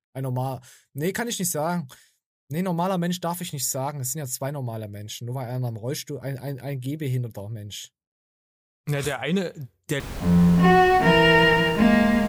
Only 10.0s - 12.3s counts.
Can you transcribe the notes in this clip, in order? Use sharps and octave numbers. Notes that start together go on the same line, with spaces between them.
F2
F#4
E3 A#4
G#3 A#3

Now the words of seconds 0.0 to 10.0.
Ein normal. Nee, kann ich nicht sagen. Nee, normaler Mensch darf ich nicht sagen. Es sind ja zwei normale Menschen. Nur weil einer am Rollstuhl, ein, ein, ein gehbehinderter Mensch. Ja, der eine, der